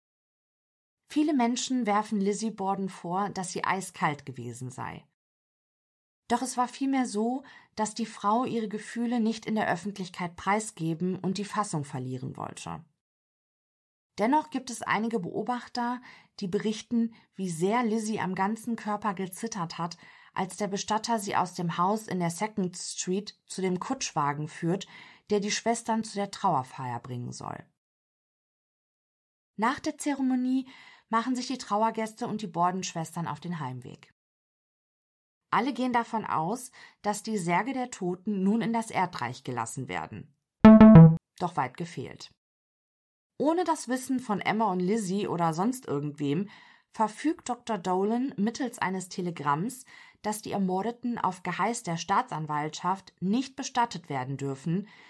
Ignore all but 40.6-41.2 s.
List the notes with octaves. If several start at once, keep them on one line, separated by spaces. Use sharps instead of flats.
A3
A3
E3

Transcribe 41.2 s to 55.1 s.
Doch weit gefehlt. Ohne das Wissen von Emma und Lizzie oder sonst irgendwem verfügt Dr. Dolan mittels eines Telegramms, dass die Ermordeten auf Geheiß der Staatsanwaltschaft nicht bestattet werden dürfen,